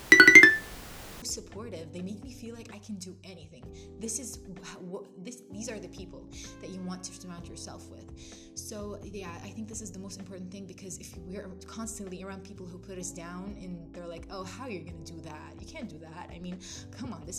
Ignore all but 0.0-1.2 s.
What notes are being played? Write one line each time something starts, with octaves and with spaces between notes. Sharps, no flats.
B6
F#6
B6
C7
A6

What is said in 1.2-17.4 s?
supportive. They make me feel like I can do anything. This is what this these are the people that you want to surround yourself with. So yeah I think this is the most important thing because if we're constantly around people who put us down down and they're like, oh, how are you gonna do that? You can't do that. I mean, come on, this